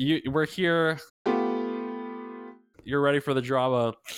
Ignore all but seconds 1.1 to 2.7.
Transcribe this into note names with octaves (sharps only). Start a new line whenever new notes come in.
A3 B3 F4 G4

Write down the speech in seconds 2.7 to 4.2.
You're ready for the drama.